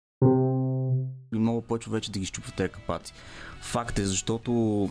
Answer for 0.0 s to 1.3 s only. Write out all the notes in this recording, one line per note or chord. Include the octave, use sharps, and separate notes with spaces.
C3